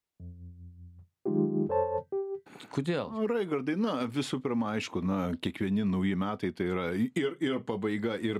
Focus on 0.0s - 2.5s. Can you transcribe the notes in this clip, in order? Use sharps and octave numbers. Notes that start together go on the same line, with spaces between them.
F2
D#3 F#3 G#3 D#4 F4 G4
F2 A4 C5 C#5 A5
G4